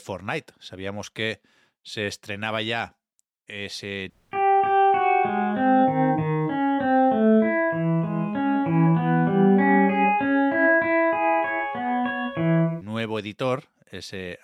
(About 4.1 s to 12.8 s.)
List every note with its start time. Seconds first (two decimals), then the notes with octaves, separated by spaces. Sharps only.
4.33 G4
4.64 G4
4.94 F#4
5.25 G#3
5.56 C4
5.88 D#3
6.18 D#3
6.49 C#4
6.80 C4
7.11 A3
7.42 E4
7.72 E3
8.03 G#3
8.35 C#4
8.66 E3
8.96 B3
9.27 G3
9.58 C#4
9.89 G#4
10.21 C#4
10.52 E4
10.82 E4
11.13 G#4
11.44 C#5
11.75 B3
12.05 C#5
12.37 E3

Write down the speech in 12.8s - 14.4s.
nuevo editor, ese